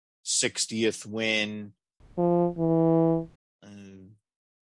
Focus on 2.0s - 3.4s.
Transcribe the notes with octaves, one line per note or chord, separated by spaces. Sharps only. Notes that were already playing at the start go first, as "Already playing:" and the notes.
F3
E3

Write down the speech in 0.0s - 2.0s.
60th win